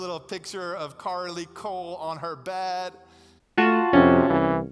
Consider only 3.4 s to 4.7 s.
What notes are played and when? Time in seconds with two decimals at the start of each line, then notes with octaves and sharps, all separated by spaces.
3.58 A3 F4 F#4 A5
3.93 F2 C3 C#4
4.29 C2 E3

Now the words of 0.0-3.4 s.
little picture of Carly Cole on her bed.